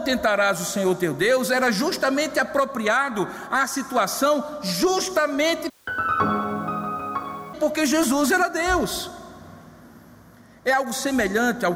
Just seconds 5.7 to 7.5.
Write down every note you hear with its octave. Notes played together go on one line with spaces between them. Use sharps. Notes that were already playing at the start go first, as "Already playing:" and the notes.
F#6
E6
D#6
G#2 E3 G#3 C#4 C#6
D#6
D#6
D#6
C#6